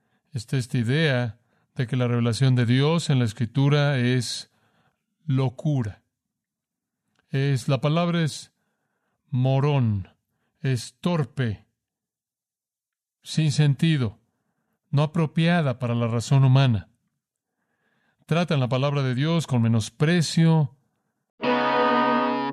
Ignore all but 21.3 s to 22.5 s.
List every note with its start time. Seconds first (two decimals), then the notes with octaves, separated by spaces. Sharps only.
21.44 C#3 B3 D#4